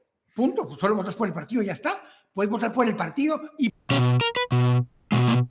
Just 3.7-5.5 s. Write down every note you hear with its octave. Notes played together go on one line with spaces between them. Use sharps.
B2 C#4
A#4
B4
B2
B2 G#3
A#3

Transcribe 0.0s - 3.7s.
punto, solo votas por el partido y ya está Puedes votar por el partido y